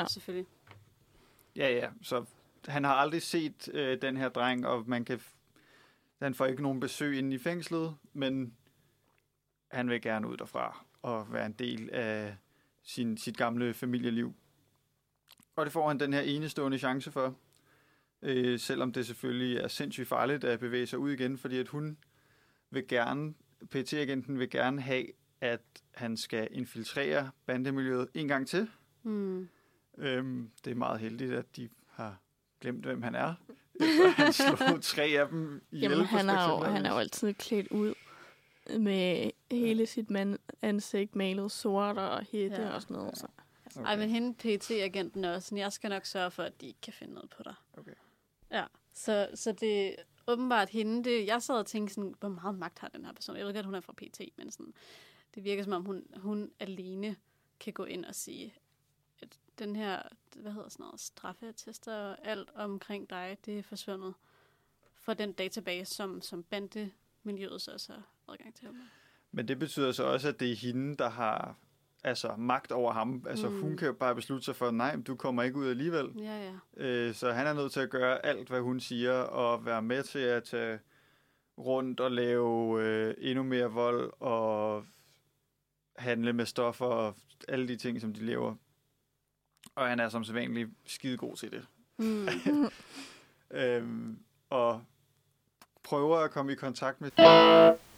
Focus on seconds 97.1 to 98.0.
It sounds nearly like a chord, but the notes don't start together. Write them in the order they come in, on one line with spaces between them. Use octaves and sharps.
E4 A3 B4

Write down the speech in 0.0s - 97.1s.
ja. selvfølgelig. Ja, ja. Så han har aldrig set øh, den her dreng, og man kan... f- Han får ikke nogen besøg inde i fængslet, men han vil gerne ud derfra og være en del af sin, sit gamle familieliv. Og det får han den her enestående chance for, øh, selvom det selvfølgelig er sindssygt farligt at bevæge sig ud igen, fordi at hun vil gerne, PT-agenten vil gerne have, at han skal infiltrere bandemiljøet en gang til. Mm. Øhm, det er meget heldigt, at de har glemt, hvem han er. Efter han slog tre af dem ihjel. Jamen, han er, jo, han er jo altid klædt ud med hele sit mand ansigt malet sort og hætte Ja. og sådan noget. Så. Okay. Ej, men hende PT-agenten er også sådan, jeg skal nok sørge for, at de ikke kan finde noget på dig. Okay. Ja, så, så det er åbenbart hende. Det, jeg sad og tænkte sådan, hvor meget magt har den her person? Jeg ved godt, hun er fra PT, men sådan, det virker som om, hun, hun alene kan gå ind og sige, at den her, hvad hedder sådan noget, straffeattester og alt omkring dig, det er forsvundet fra den database, som, som bandemiljøet så også har adgang til. Men det betyder så også, at det er hende, der har altså, magt over ham. Altså, Mm. hun kan bare beslutte sig for, nej, du kommer ikke ud alligevel. Ja, ja. Øh, så han er nødt til at gøre alt, hvad hun siger, og være med til at tage rundt og lave øh, endnu mere vold, og handle med stoffer, og alle de ting, som de laver. Og han er som sædvanlig skide god til det. Mm. Øhm, og prøver at komme i kontakt med